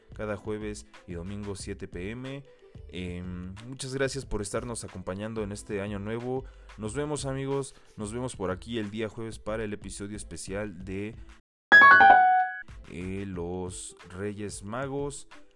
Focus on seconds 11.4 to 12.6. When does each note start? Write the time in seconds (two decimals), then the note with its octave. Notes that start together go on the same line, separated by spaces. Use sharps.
11.72 G#6
11.81 C#6
11.91 F#6
12.00 G5
12.10 F#5